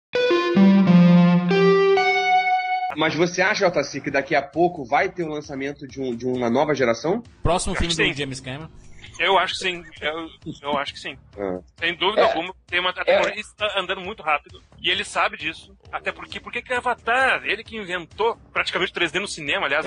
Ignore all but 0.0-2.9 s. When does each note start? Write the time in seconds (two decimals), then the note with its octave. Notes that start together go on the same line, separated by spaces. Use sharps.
0.15 B4
0.30 F4
0.56 G3
0.87 F3
1.51 G4
1.97 F#5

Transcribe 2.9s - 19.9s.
Mas você acha, JC, que daqui a pouco vai ter o lançamento de, um, de uma nova geração? Próximo filme do James Cameron. Eu acho que sim. Eu, eu acho que sim. Ah. Sem dúvida É. alguma, tem uma a tecnologia está andando muito rápido. E ele sabe disso. Até porque, porque que Avatar, ele que inventou praticamente 3D no cinema, aliás.